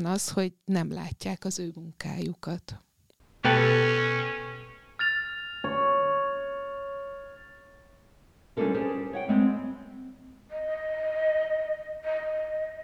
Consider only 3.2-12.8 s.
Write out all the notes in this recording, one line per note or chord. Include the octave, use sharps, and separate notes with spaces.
B2 C#4 G4 A4 B4
F6 A6 F7
C#5
G3 C#4 D4 F4 A4 A#4
G4 G#4 C5 A5
C#5 F#5 G5
G3 G#3 C4
D#5
D#5